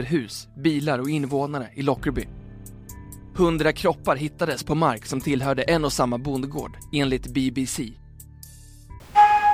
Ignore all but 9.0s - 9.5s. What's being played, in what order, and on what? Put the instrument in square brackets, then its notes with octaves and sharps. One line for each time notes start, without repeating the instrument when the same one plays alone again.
[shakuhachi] G#5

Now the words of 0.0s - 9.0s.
hus, bilar och invånare i Lockerbie. Hundra kroppar hittades på mark som tillhörde en och samma bondgård, enligt BBC.